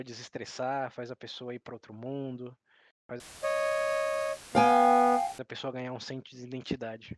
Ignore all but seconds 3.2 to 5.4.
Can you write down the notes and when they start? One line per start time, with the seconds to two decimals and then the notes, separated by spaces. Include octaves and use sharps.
3.43 C#5 D#5
4.55 B3 F5 G5 G#5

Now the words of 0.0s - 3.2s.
desestressar, faz a pessoa ir para outro mundo, faz